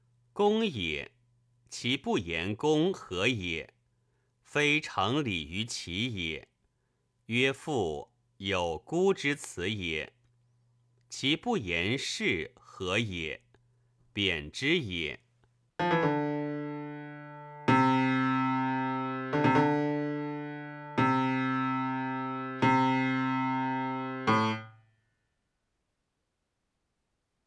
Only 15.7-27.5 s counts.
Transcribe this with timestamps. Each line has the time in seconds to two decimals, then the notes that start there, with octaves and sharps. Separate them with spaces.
15.79 F3
15.91 E3
16.03 D3
17.68 C3
19.33 D3
19.44 C3
19.55 D3
20.98 C3
22.62 C3
24.27 A2